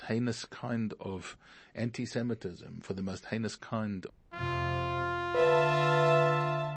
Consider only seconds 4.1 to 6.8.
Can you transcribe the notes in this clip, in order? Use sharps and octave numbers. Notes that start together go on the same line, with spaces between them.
F2 C3 F4
D3 B4 E5 A5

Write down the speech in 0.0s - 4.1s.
heinous kind of anti-Semitism, for the most heinous kind